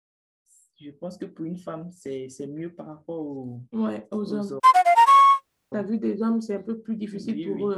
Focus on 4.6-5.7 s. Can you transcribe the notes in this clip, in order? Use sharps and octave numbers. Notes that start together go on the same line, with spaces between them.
C6
F#5
F5
A#5
C#6